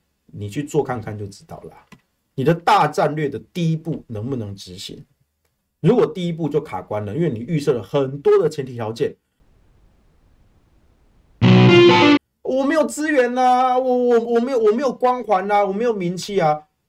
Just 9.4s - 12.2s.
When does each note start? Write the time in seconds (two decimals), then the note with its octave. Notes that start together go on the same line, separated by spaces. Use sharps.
11.42 B2 F#3
11.69 F4
11.89 B4 A5
12.02 D4